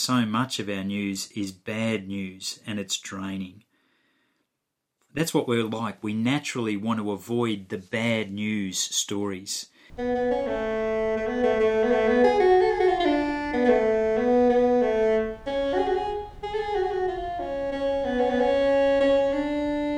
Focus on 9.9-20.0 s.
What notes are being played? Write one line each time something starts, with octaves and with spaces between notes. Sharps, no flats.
B3
B3
C#4
A3
A3
B3
A3
A3
B3
A3
B3
G#4
F#4
A4
G#4
F#4
F4
F4
D4
B3
B3
A3
B3
B3
A3
C#4
F#4
G#4
F#4
G#4
G#4
A4
G#4
F#4
G#4
F#4
F4
C#4
C#4
B3
C#4
B3
C#4
C#4
D4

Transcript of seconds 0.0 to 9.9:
so much of our news is bad news and it's draining. That's what we're like. We naturally want to avoid the bad news stories.